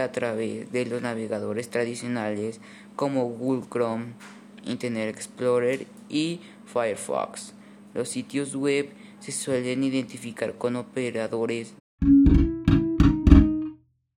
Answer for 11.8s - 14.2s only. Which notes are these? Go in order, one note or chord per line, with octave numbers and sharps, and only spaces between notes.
C#4
D#4
E4
E4
D#4
E4
D#4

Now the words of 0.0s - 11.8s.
a través de los navegadores tradicionales como Google Chrome, Internet Explorer y Firefox. Los sitios web se suelen identificar con operadores